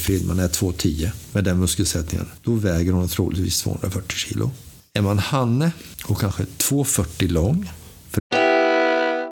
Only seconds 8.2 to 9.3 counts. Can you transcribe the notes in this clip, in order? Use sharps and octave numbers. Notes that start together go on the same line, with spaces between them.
B3 E4 G4 E5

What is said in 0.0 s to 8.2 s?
filmen, är 2,10 med den muskelsättningen, då väger hon troligtvis 240 kilo. Är man Hanne och kanske 2,40 lång, för